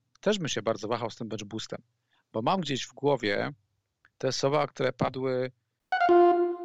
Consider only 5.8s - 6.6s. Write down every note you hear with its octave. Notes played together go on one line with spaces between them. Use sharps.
F#5
F5
F4